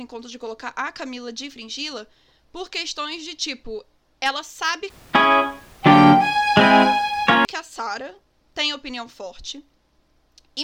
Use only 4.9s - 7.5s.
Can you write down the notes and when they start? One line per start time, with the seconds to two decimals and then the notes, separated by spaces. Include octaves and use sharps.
5.15 C#4 E4 G#4 C#5
5.86 D3 F#3 A#3 D4 G4 G5
6.22 G#5
6.57 G#3 C4 E4
7.28 A#3 C#4 F4 A#4 C#5